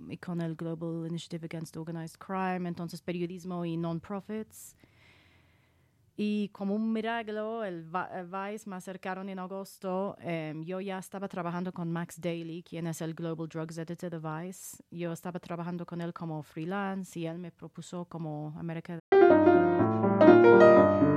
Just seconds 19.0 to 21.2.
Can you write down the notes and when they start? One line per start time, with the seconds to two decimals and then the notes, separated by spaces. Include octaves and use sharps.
19.12 G4
19.21 F4
19.30 G2 D#4
19.46 F4
19.54 F3
19.79 A2
20.03 G3
20.21 D#4
20.27 A#2 F4
20.44 A#4
20.52 G3
20.60 D#5
20.76 G2
21.01 D3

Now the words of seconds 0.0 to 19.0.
con el Global Initiative Against Organized Crime, entonces periodismo y non-profits. Y como un milagro, el, Vice me acercaron en agosto. Eh, yo ya estaba trabajando con Max Daly, quien es el Global Drugs Editor de Vice. Yo estaba trabajando con él como freelance y él me propuso como